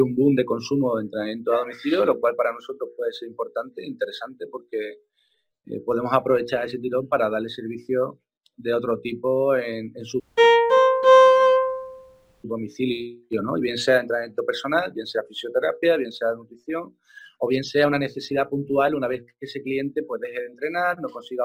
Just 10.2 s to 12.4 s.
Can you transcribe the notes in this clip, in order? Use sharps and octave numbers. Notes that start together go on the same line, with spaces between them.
A#4
C5
C5